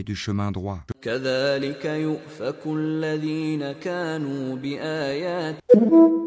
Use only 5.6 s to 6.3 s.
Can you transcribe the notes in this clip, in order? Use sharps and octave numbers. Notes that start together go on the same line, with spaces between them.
B4
G#3
A#3
A3
E4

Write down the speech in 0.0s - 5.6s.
du chemin droit?